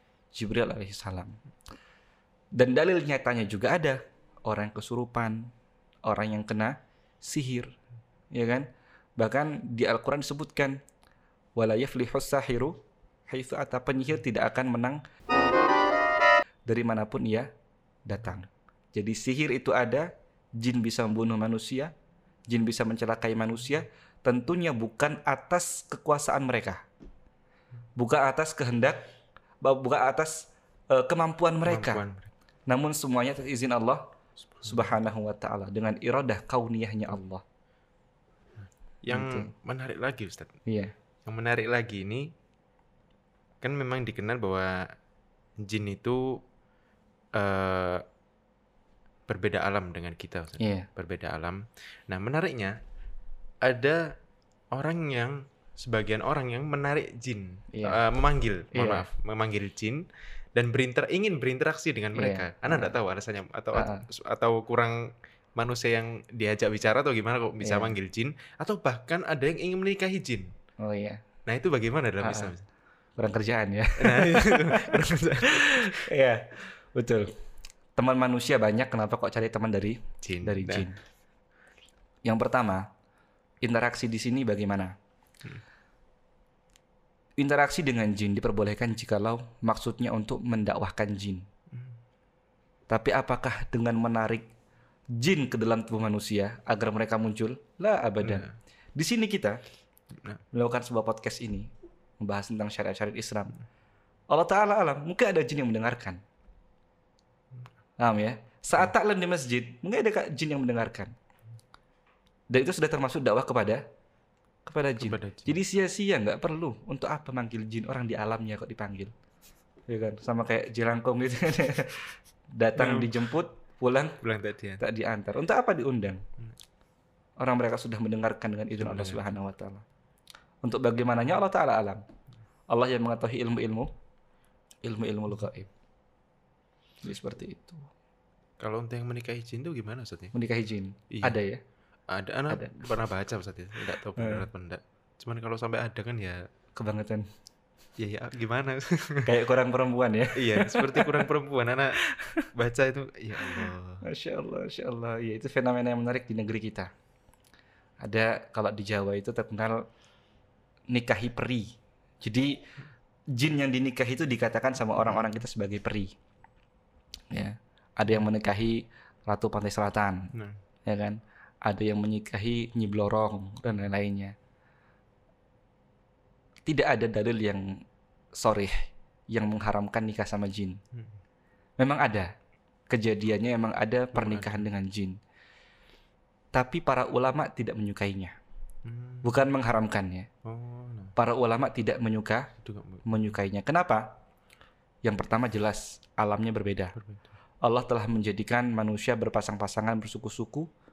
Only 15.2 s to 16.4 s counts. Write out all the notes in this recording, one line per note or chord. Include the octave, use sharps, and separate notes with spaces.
F2 C#3 B3 A#5 D#6
D#3 F3 F#4 C5
D4 G4 B5
D#5 F5
D5 D#5 F5 B5 E6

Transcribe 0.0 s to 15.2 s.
Jibril alaihissalam. Dan dalil nyatanya juga ada orang yang kesurupan, orang yang kena sihir, ya kan? Bahkan di Al-Qur'an disebutkan wala yaflihus sahiru haitsu ata penyihir tidak akan menang